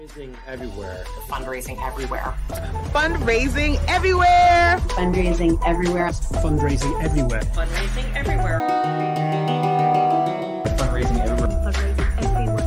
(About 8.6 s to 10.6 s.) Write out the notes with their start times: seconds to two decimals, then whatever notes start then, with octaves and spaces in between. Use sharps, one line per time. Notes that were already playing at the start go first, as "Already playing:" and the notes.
Already playing: B3 D#4
8.68 F#4
8.84 D#3
9.00 G3
9.16 D#3
9.32 G3
9.48 B3
9.63 G3
9.79 D#3
9.94 G3
10.10 E4
10.26 F#3
10.42 F#3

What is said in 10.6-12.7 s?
Fundraising everywhere.